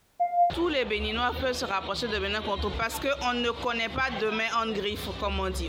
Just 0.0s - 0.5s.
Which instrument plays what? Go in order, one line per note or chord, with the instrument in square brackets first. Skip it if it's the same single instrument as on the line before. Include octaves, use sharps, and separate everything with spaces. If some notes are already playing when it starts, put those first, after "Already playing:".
[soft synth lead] F5